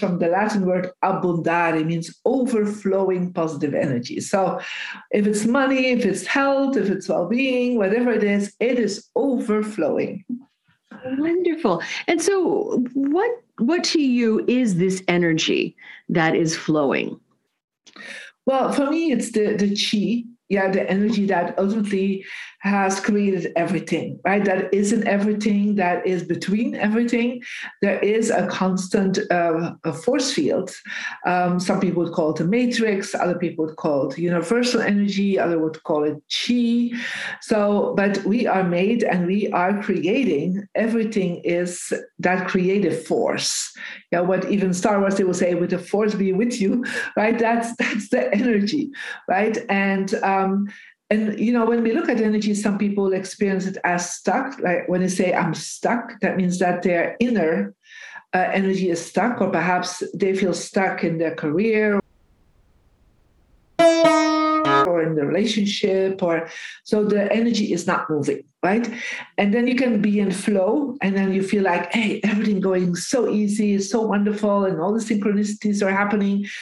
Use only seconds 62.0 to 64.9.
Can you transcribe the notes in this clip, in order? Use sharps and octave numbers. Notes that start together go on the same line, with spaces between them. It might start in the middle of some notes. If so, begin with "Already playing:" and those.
E4
D#4
C#3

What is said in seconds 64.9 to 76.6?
or in the relationship or so the energy is not moving right? And then you can be in flow and then you feel like hey everything going so easy so wonderful and all the synchronicities are happening